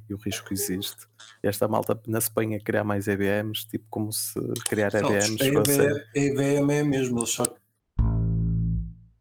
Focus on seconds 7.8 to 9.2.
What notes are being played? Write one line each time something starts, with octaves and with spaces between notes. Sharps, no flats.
A1